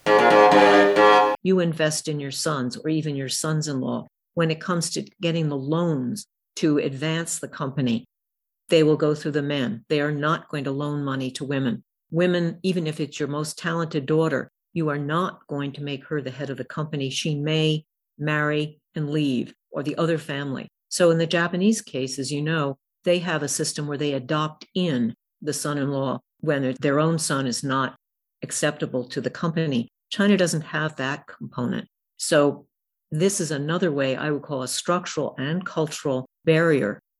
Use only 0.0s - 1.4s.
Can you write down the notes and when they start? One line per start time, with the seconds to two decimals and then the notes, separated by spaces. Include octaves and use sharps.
0.06 G#2
0.19 A#2
0.30 G#2
0.51 G2
0.96 G#2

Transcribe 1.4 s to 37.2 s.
You invest in your sons or even your sons in law. When it comes to getting the loans to advance the company, they will go through the men. They are not going to loan money to women. Women, even if it's your most talented daughter, you are not going to make her the head of the company. She may marry and leave or the other family. So in the Japanese case, as you know, they have a system where they adopt in the son in law when their own son is not acceptable to the company. China doesn't have that component. So this is another way I would call a structural and cultural barrier